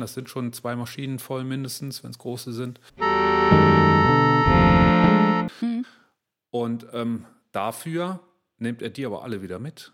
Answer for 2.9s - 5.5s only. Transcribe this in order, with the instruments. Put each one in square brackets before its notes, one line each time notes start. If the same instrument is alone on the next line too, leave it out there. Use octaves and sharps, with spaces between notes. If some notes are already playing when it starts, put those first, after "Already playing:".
[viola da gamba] E2 G3 F#4 [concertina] A4 A#5
[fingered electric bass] F#2 D#3 G#3
B2 D3
[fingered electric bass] F#1 D#2 C3 [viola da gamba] F3 A3 D4
[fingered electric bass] D#3 G#3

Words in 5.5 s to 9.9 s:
Mhm. Und ähm, dafür nimmt er die aber alle wieder mit.